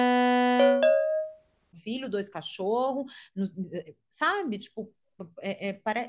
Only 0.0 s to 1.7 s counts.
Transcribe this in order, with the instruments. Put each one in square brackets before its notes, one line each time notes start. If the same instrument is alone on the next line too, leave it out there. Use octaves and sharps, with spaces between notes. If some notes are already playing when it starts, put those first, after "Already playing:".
Already playing: [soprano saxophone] B3
[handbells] C#5
D#5